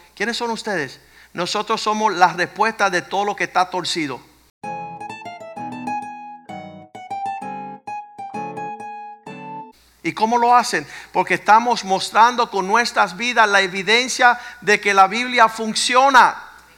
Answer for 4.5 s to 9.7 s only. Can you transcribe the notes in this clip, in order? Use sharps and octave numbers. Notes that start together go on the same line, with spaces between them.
F2 C3 E3 A3 G#5
G#5
A5
F5
E5
E2 B2 F#3 B3 D#4 G#5
A5
G#5
G#5
G2 D#3 F#3 F#5
F#5
G5
A5
D3 G3 C4 G#5
G#5
G5
C#3 F3 A3 D4 G#5
G#5
G#5
D3 F#3 B3 D4 A5